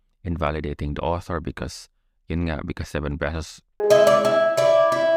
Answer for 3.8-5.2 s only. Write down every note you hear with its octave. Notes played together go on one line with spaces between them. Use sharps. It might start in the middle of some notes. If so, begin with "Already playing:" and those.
Already playing: G#3
E4 D#5
D5
E4
E4 D5
E4